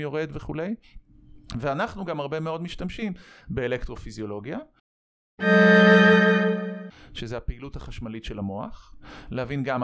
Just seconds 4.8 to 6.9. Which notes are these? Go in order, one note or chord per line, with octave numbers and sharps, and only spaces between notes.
F#3 G#3 A4 D#5 G6 A#6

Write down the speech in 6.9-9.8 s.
שזה הפעילות החשמלית של המוח, להבין גם